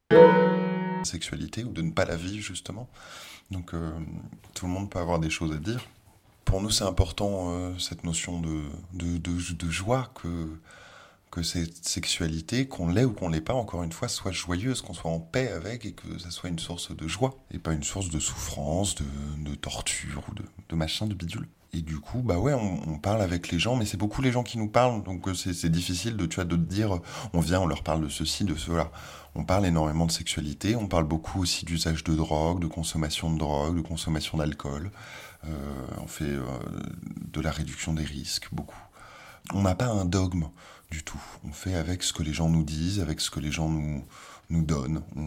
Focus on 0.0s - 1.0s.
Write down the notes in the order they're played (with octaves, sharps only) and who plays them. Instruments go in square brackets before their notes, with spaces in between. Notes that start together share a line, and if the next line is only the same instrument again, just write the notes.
[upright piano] E3 [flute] A4
[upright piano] F#3 [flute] B4